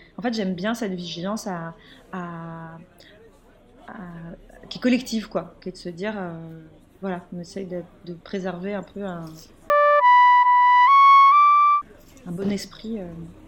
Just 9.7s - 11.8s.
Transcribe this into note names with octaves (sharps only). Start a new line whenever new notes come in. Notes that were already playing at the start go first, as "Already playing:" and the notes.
Already playing: D5
B5
B5
C#6
D6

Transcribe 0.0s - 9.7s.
En fait, j'aime bien cette vigilance qui est collective, quoi, qui est de se dire, euh, voilà, on essaye de, préserver un peu un,